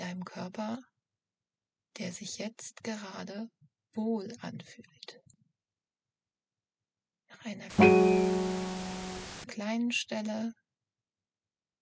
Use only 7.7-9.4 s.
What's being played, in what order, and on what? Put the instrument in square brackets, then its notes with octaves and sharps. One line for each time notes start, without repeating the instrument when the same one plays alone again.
[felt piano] F#3 G#3 F#4 D7 D#7